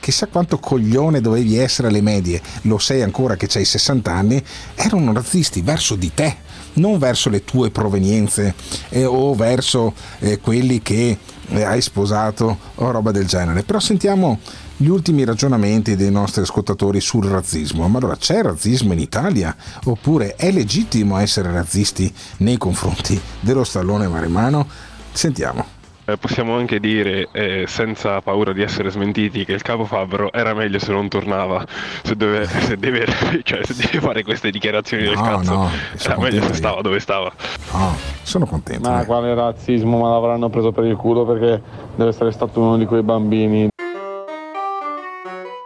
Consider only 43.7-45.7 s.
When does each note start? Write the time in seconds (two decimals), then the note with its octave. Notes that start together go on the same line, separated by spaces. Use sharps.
43.79 F4
43.94 G3
44.28 D#4
44.54 G4
44.81 D4
44.97 F#4
45.25 F#3
45.45 B4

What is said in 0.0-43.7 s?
chissà quanto coglione dovevi essere alle medie, lo sei ancora che hai 60 anni, erano razzisti verso di te, non verso le tue provenienze eh, o verso eh, quelli che eh, hai sposato o roba del genere. Però sentiamo gli ultimi ragionamenti dei nostri ascoltatori sul razzismo. Ma allora c'è razzismo in Italia? Oppure è legittimo essere razzisti nei confronti dello stallone maremmano? Sentiamo. Eh, possiamo anche dire, eh, senza paura di essere smentiti, che il capo Fabbro era meglio se non tornava, se deve, se deve, cioè, se deve fare queste dichiarazioni del No, cazzo, no, era sono meglio se stava dove stava. No, sono contento. Ma quale razzismo? Ma l'avranno preso per il culo perché deve essere stato uno di quei bambini